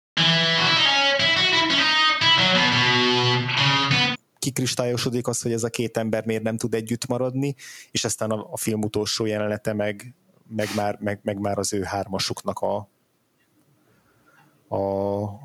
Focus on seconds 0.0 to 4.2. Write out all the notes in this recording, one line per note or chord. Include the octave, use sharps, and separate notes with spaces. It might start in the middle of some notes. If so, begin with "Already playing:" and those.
E3
F#4
E4
D#4
C#4
E4
F#4
E4
C#4
D#4
E4
F#3
B2
B2
C#3
B3